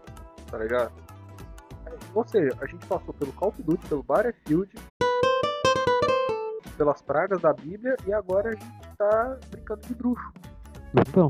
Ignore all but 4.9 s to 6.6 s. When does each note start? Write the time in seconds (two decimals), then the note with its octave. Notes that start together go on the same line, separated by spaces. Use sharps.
5.01 B4
5.23 C5
5.43 D5
5.65 C5
5.76 C5
5.87 B4
6.02 D5
6.08 C5
6.29 A4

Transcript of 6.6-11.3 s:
pelas pragas da Bíblia e agora a gente tá brincando de bruxo. Bom.